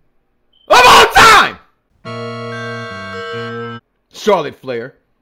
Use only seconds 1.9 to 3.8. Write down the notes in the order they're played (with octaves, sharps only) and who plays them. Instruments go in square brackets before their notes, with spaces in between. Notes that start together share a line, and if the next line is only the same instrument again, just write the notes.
[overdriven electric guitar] A#2 [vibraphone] A#4 D#5 [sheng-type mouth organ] E5 C#6 F6
[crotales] G6
[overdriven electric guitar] G2
[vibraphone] A#4 [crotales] E6
[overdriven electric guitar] A#2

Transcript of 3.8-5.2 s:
Charlotte Flair,